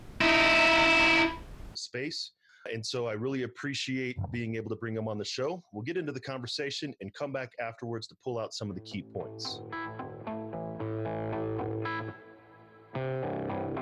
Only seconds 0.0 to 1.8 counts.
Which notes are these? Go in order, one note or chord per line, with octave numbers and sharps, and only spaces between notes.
D#4 E4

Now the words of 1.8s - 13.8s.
space. And so I really appreciate being able to bring him on the show. We'll get into the conversation and come back afterwards to pull out some of the key points.